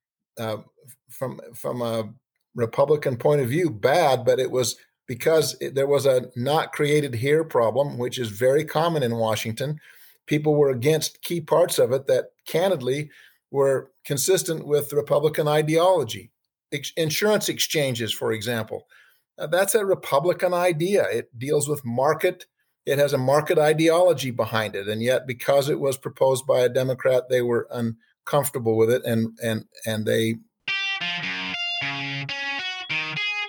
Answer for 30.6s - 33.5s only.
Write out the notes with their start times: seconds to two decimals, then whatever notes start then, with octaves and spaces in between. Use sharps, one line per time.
30.68 G4
31.01 F3
31.23 F#2
31.54 F5
31.82 C#3
32.29 C#4
32.59 F#4
32.90 D#3
33.16 G#4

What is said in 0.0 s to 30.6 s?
uh, from from a Republican point of view bad, but it was because it, there was a not created here problem, which is very common in Washington. People were against key parts of it that candidly were consistent with Republican ideology. Ex- insurance exchanges, for example, now, that's a Republican idea. It deals with market. It has a market ideology behind it, and yet because it was proposed by a Democrat, they were uncomfortable with it and and and they